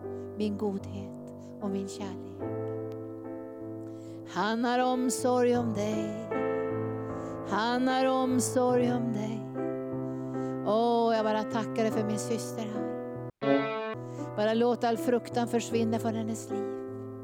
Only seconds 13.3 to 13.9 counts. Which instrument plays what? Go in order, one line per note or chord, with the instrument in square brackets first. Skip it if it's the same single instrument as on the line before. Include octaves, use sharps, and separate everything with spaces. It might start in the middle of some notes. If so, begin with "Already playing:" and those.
[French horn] C#3 [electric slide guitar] A3